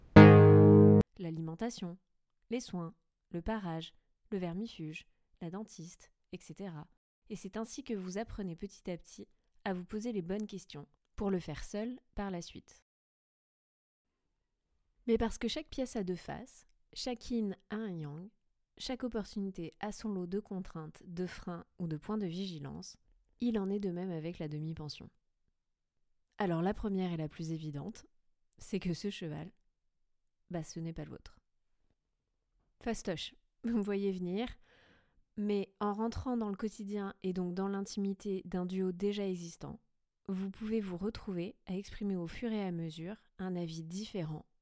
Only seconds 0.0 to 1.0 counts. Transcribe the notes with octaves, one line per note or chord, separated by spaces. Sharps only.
G#2 D#3 G#3